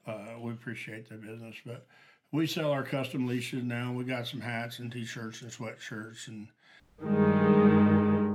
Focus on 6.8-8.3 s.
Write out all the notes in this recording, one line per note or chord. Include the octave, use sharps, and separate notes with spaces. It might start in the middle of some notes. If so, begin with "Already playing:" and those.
G2 D#3 G#3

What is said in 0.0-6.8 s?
uh, we appreciate the business, but we sell our custom leashes now. We got some hats and t-shirts and sweatshirts, and